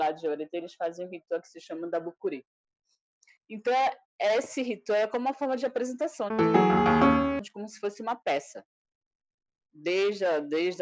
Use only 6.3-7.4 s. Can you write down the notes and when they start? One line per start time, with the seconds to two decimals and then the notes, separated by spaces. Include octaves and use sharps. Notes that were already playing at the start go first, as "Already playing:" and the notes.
Already playing: A3
6.39 E3 A4
6.54 F#3 G#4
6.70 D#2
6.77 G#4
6.86 D#2
7.01 D#2 C#4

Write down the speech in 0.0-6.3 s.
lá de Oretê, eles fazem um ritual que se chama da bucuri. Então, esse ritual é como uma forma de apresentação,